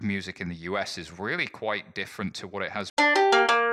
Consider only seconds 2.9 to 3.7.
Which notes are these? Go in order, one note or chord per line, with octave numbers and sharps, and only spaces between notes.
D4
G4
A#3
A#3